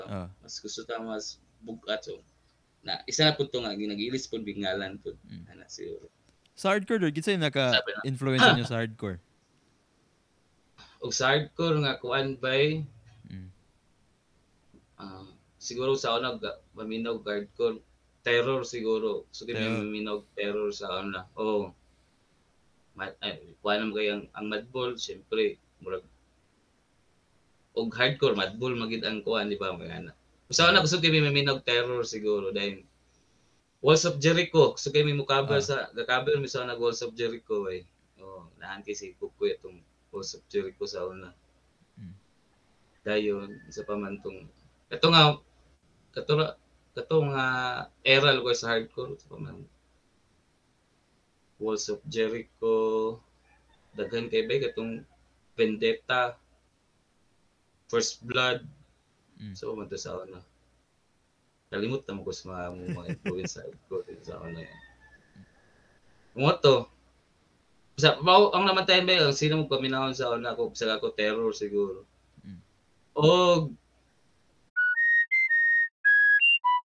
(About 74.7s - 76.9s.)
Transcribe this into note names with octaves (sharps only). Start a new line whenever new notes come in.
F#6
A#6
C7
A#6
G#6
F7
B5